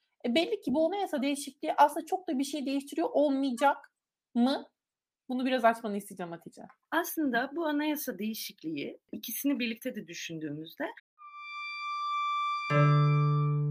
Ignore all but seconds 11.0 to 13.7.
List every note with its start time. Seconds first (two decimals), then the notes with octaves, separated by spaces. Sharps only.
11.20 D6
12.70 D3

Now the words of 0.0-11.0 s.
E belli ki bu anayasa değişikliği aslında çok da bir şey değiştiriyor olmayacak mı? Bunu biraz açmanı isteyeceğim Hatice. Aslında bu anayasa değişikliği ikisini birlikte de düşündüğümüzde